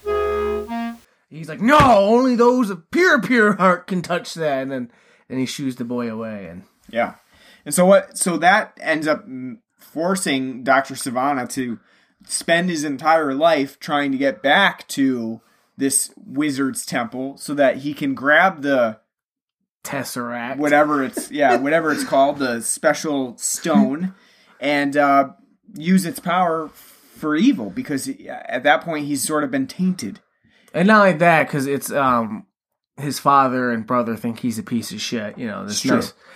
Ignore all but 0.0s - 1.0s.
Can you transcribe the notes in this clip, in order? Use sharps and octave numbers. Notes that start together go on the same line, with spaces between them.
D2 G#4
A#3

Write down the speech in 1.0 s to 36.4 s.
he's like, "No, only those of pure, pure heart can touch that." And then, then he shoos the boy away, and yeah, And so what? So that ends up forcing Doctor Sivana to spend his entire life trying to get back to this wizard's temple so that he can grab the Tesseract. whatever it's yeah whatever it's called the special stone and uh, use its power for evil because at that point he's sort of been tainted. And not like that, because it's um his father and brother think he's a piece of shit. You know, this true. nice